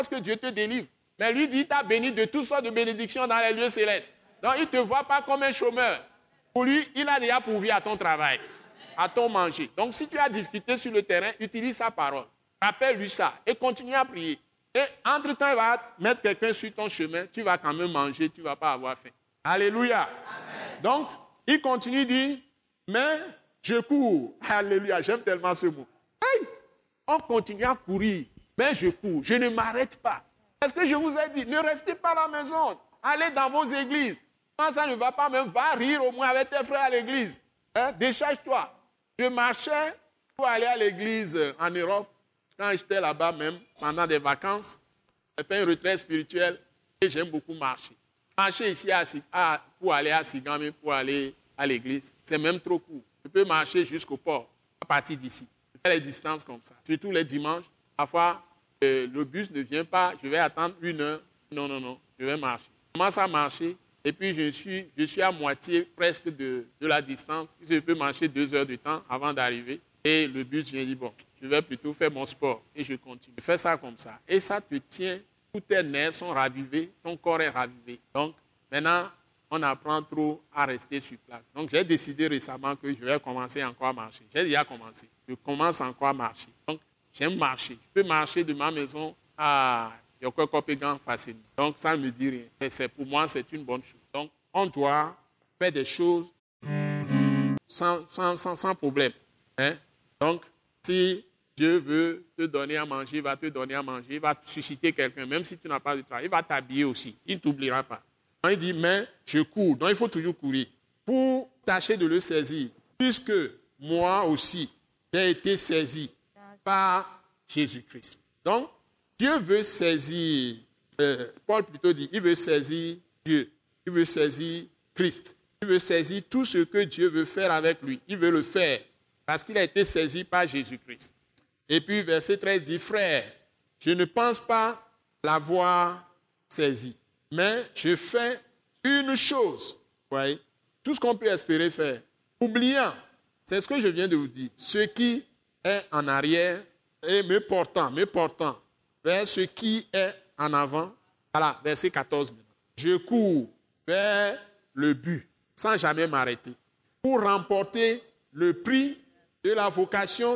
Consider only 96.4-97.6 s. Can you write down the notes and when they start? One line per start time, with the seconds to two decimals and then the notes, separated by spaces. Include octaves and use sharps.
96.64 D3 G3
97.07 C#3 G#3 C4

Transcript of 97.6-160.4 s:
sans, sans, sans, sans problème. Hein? Donc, si Dieu veut te donner à manger, il va te donner à manger, il va susciter quelqu'un, même si tu n'as pas de travail, il va t'habiller aussi, il ne t'oubliera pas. il dit, mais je cours, donc il faut toujours courir pour tâcher de le saisir, puisque moi aussi, j'ai été saisi par Jésus-Christ. Donc, Dieu veut saisir, euh, Paul plutôt dit, il veut saisir Dieu, il veut saisir Christ, il veut saisir tout ce que Dieu veut faire avec lui, il veut le faire, parce qu'il a été saisi par Jésus-Christ. Et puis verset 13 dit, frère, je ne pense pas l'avoir saisi, mais je fais une chose. Voyez, tout ce qu'on peut espérer faire, oubliant, c'est ce que je viens de vous dire, ce qui est en arrière et me portant, me portant vers ce qui est en avant. Voilà, verset 14 Je cours vers le but sans jamais m'arrêter pour remporter le prix de la vocation